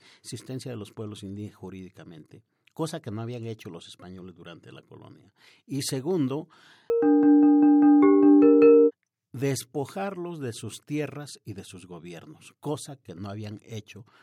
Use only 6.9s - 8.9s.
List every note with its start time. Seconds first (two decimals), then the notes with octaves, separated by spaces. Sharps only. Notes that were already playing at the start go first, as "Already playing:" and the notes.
Already playing: A#4
7.02 D4
7.23 D4
7.43 D4
7.62 D4
7.82 D4
8.02 G4
8.23 D4
8.42 A#4
8.62 A#4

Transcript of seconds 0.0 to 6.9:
existencia de los pueblos indígenas jurídicamente, cosa que no habían hecho los españoles durante la colonia. Y segundo,